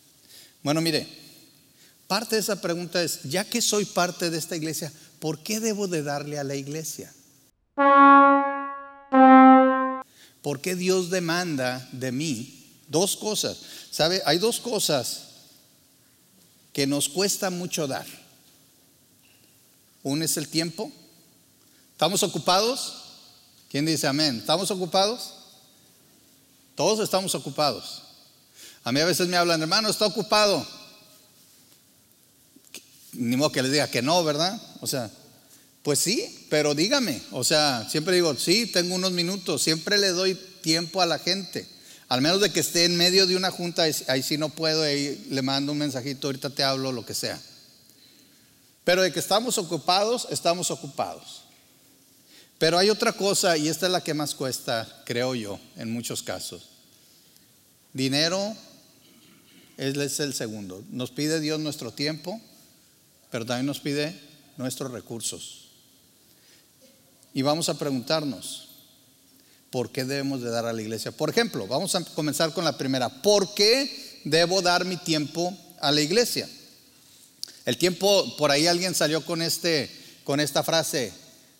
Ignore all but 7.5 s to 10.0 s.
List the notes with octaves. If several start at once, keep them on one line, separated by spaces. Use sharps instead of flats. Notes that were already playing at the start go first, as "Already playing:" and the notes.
C#4
C4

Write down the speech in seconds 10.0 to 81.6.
¿Por qué Dios demanda de mí Dos cosas. ¿Sabe? Hay dos cosas que nos cuesta mucho dar. Uno es el tiempo. ¿Estamos ocupados? ¿Quién dice amén? ¿Estamos ocupados? Todos estamos ocupados. A mí a veces me hablan, hermano, está ocupado. Ni modo que les diga que no, ¿verdad? O sea, pues sí, pero dígame. O sea, siempre digo, sí, tengo unos minutos. Siempre le doy tiempo a la gente. Al menos de que esté en medio de una junta, ahí sí no puedo, ahí le mando un mensajito, ahorita te hablo, lo que sea. Pero de que estamos ocupados, estamos ocupados. Pero hay otra cosa, y esta es la que más cuesta, creo yo, en muchos casos. Dinero es el segundo. Nos pide Dios nuestro tiempo, pero también nos pide nuestros recursos. Y vamos a preguntarnos, ¿por qué debemos de dar a la iglesia? Por ejemplo, vamos a comenzar con la primera. ¿Por qué debo dar mi tiempo a la iglesia? El tiempo, por ahí alguien salió con, este, con esta frase,